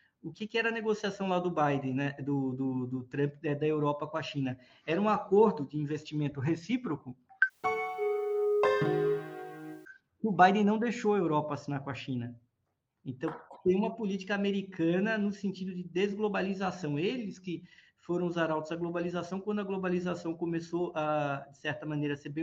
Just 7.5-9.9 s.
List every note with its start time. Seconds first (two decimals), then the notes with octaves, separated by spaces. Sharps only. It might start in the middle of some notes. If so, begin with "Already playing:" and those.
7.64 A4 F#5 C#6 C#7
7.98 G#4
8.63 C5 A6
8.81 D#3 F#4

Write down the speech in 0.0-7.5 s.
o que, que, era a negociação lá do Biden, né, do, do, do Trump é, da Europa com a China? Era um acordo de investimento recíproco